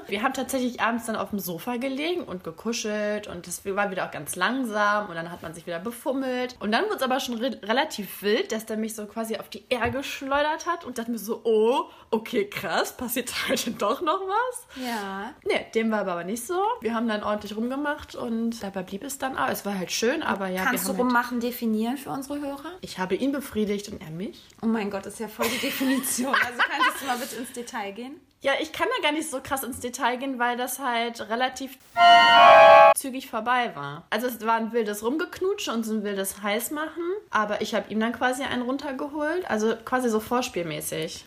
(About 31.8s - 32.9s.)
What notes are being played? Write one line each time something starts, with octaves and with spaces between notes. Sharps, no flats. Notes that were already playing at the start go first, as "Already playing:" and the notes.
F5 A#5 C6 F6 F#6
D5 E5 G5 G#5 C#6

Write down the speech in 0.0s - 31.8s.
Wir haben tatsächlich abends dann auf dem Sofa gelegen und gekuschelt und das war wieder auch ganz langsam und dann hat man sich wieder befummelt. Und dann wurde es aber schon re relativ wild, dass der mich so quasi auf die Erde geschleudert hat und dachte mir so, oh, okay, krass, passiert heute doch noch was. Ja. Nee, dem war aber nicht so. Wir haben dann ordentlich rumgemacht und dabei blieb es dann auch. Es war halt schön, aber ja, Kannst wir du halt, rummachen definieren für unsere Hörer? ich habe ihn befriedigt und er mich. Oh mein Gott, das ist ja voll die Definition. Also könntest du mal bitte ins Detail gehen? Ja, ich kann da gar nicht so krass ins Detail gehen, weil das halt relativ